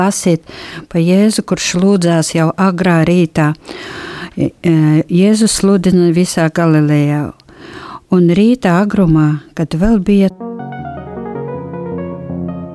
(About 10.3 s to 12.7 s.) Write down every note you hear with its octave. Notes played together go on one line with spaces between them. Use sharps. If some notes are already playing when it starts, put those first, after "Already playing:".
Already playing: F#3
A#3
C#3 F#5
F#5
D#2
F5
F#3 D#5
G#4
A#3 F#4
G#4
C#3 A#4
B4
F2
F3 B4
A#4
F2
C#5
C#3
F2
F3 D#5